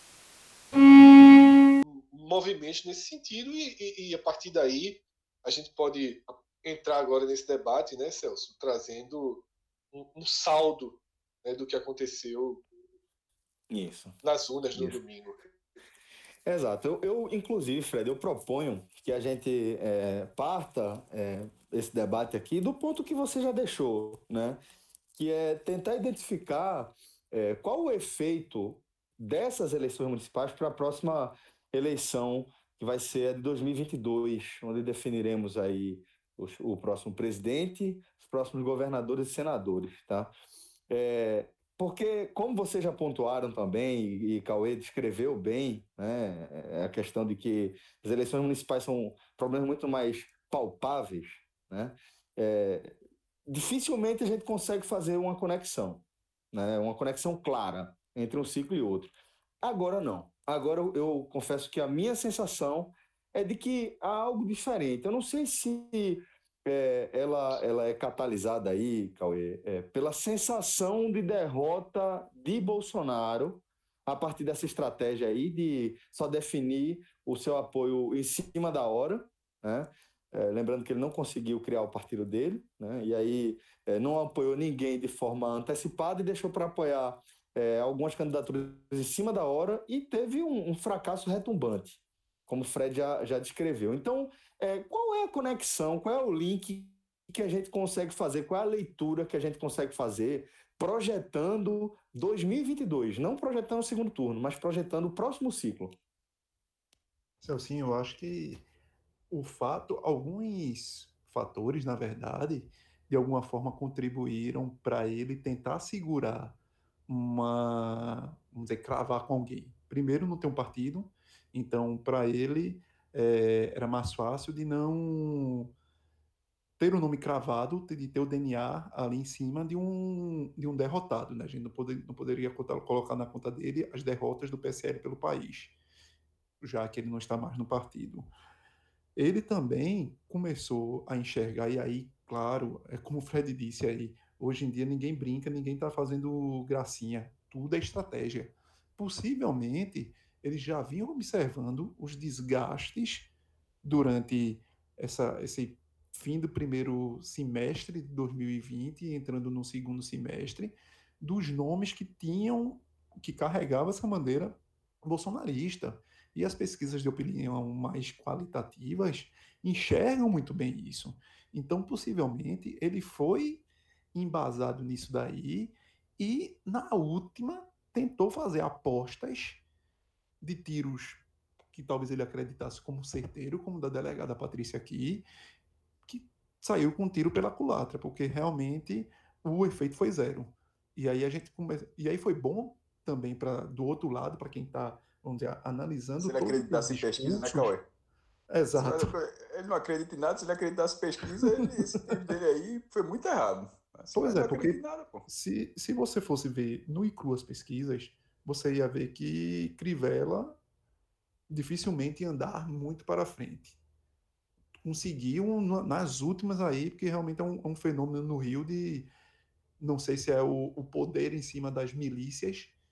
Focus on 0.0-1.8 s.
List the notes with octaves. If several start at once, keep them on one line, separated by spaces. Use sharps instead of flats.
C#4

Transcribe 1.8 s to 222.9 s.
movimentos nesse sentido e, e, e, a partir daí a gente pode entrar agora nesse debate, né, Celso, trazendo um, um saldo né, do que aconteceu Isso. nas urnas no Isso. domingo. Exato. Eu, eu, inclusive, Fred, eu proponho que a gente é, parta é, esse debate aqui do ponto que você já deixou, né? Que é tentar identificar é, qual o efeito dessas eleições municipais para a próxima eleição, que vai ser a de 2022, onde definiremos aí o, próximo presidente, os próximos governadores e senadores, tá? É, porque, como vocês já pontuaram também, e, e Cauê descreveu bem, né, é a questão de que as eleições municipais são problemas muito mais palpáveis, né, é, dificilmente a gente consegue fazer uma conexão, né, uma conexão clara entre um ciclo e outro. Agora não. Agora eu, confesso que a minha sensação é de que há algo diferente. Eu não sei se é, ela, ela é catalisada aí, Cauê, é, pela sensação de derrota de Bolsonaro a partir dessa estratégia aí de só definir o seu apoio em cima da hora, né? É, lembrando que ele não conseguiu criar o partido dele, né? e aí é, não apoiou ninguém de forma antecipada e deixou para apoiar é, algumas candidaturas em cima da hora e teve um, um fracasso retumbante como o Fred já, já descreveu. Então, é, qual é a conexão, qual é o link que a gente consegue fazer, qual é a leitura que a gente consegue fazer projetando 2022, não projetando o segundo turno, mas projetando o próximo ciclo? Celcinho, eu acho que o fato, alguns fatores, na verdade, de alguma forma contribuíram para ele tentar segurar uma, vamos dizer, cravar com alguém. Primeiro, não ter um partido, então, para ele, é, era mais fácil de não ter o nome cravado, de ter o DNA ali em cima de um, de um derrotado. Né? A gente não, poder, não poderia colocar na conta dele as derrotas do PSL pelo país, já que ele não está mais no partido. Ele também começou a enxergar, e aí, claro, é como o Fred disse aí, hoje em dia ninguém brinca, ninguém está fazendo gracinha, tudo é estratégia. Possivelmente eles já vinham observando os desgastes durante essa, esse fim do primeiro semestre de 2020 entrando no segundo semestre dos nomes que tinham que carregavam essa bandeira bolsonarista e as pesquisas de opinião mais qualitativas enxergam muito bem isso. Então, possivelmente, ele foi embasado nisso daí e, na última, tentou fazer apostas de tiros que talvez ele acreditasse como certeiro, como da delegada Patrícia aqui, que saiu com um tiro pela culatra, porque realmente o efeito foi zero. E aí a gente e aí foi bom também para do outro lado para quem está vamos dizer analisando. Se ele acreditasse em pesquisa, né, Cauê? Exato. Ele não acredita em nada, se ele acreditasse em pesquisa, ele, esse tiro dele aí foi muito errado. Pois é, porque nada, se, se você fosse ver no ICRU as pesquisas, você ia ver que Crivella dificilmente andar muito para frente. conseguiu nas últimas aí, porque realmente é um, é um fenômeno no Rio de não sei se é o, o, poder em cima das milícias,